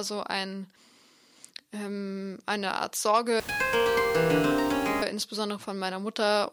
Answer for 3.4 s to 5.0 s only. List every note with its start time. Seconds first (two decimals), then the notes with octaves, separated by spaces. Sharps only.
3.49 G#5
3.60 C5
3.73 A#3
3.86 G4
3.97 C6
4.14 E3
4.30 D3
4.44 C4
4.58 A#5
4.70 C#4
4.86 G#3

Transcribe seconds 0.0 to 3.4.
so ein ähm, eine Art Sorge,